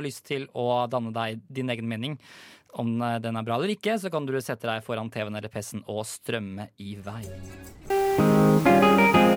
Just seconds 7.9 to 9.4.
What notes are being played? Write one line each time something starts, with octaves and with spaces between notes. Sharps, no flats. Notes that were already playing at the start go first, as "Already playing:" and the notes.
Already playing: G4
D#3 G#3 C4
G3 C#4 F4
G#4
A#4
F3 G#3 C4 G#4